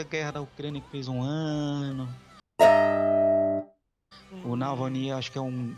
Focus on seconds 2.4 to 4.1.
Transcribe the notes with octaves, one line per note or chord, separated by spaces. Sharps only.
G2 D#5 E5 A#5